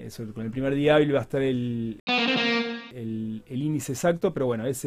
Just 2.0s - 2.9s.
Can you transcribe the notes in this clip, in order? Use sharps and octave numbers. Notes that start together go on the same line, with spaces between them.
B3
A#3
C4
A#3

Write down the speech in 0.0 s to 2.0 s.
Eso, con el primer día hábil va a estar el,